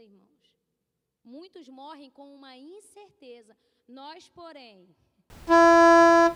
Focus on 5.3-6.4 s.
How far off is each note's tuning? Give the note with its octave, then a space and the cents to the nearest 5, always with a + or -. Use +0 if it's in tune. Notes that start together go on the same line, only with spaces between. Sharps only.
E4 +35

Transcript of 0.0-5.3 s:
irmãos. Muitos morrem com uma incerteza. Nós, porém,